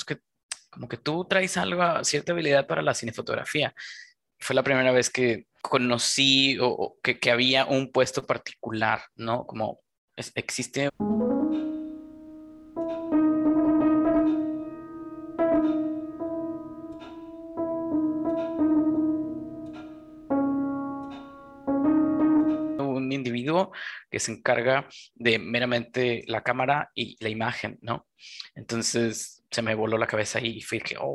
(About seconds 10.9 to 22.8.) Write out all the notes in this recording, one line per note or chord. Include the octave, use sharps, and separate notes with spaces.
G#3
A3
B3
C#4
D#4
E4
D#4
D#4
E4
D#4
D#4
E4
D#4
E4
D#4
E4
E4
D#4
E4
D#4
E4
D#4
D#4
C#4
C#4
D#4
D#4
D#4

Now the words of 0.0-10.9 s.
que como que tú traes algo, cierta habilidad para la cinefotografía. Fue la primera vez que conocí o, que, que, había un puesto particular, ¿no? Como existe